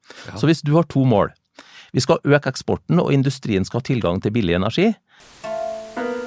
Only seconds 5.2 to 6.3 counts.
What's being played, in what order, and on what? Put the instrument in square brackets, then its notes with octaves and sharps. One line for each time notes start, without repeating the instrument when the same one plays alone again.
[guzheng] A3 F4
[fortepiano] A#3 B3